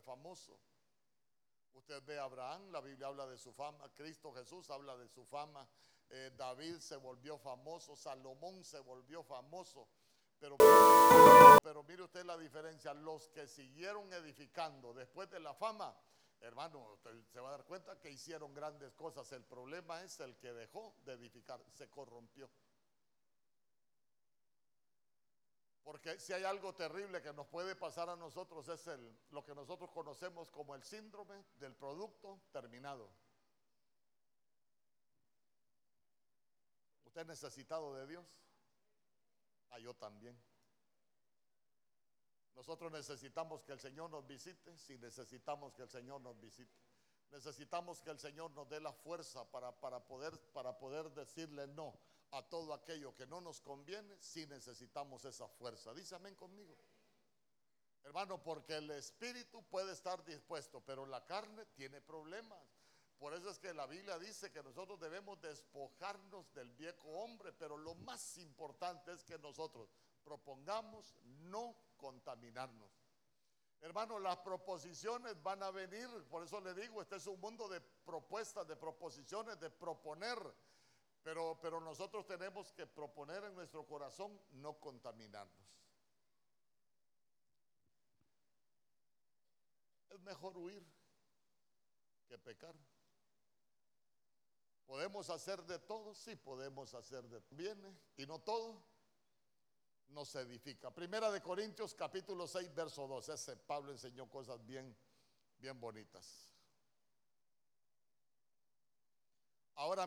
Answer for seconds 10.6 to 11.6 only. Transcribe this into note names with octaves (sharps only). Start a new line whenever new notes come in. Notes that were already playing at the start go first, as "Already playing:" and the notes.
Already playing: E4 A4 B4 D5
B4
D5
B4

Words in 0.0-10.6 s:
famoso. Usted ve a Abraham, la Biblia habla de su fama, Cristo Jesús habla de su fama, eh, David se volvió famoso, Salomón se volvió famoso. Pero,